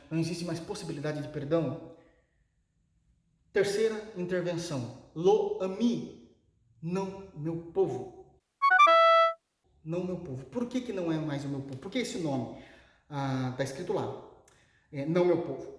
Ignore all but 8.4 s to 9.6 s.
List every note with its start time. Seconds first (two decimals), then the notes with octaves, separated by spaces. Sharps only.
8.63 C#6
8.71 F#5
8.79 D6
8.87 E5